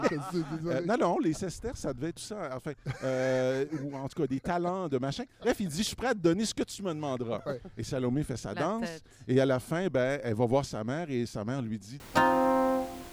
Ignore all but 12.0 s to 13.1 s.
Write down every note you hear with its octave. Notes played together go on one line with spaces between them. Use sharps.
C4 D#4 F4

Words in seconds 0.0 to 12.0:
Euh, non, non, les sesterces, ça devait être tout ça. Enfin, euh, ou en tout cas, des talents de machin. Bref, il dit Je suis prêt à te donner ce que tu me demanderas. Ouais. Et Salomé fait sa La danse. tête. Et à la fin, ben, elle va voir sa mère et sa mère lui dit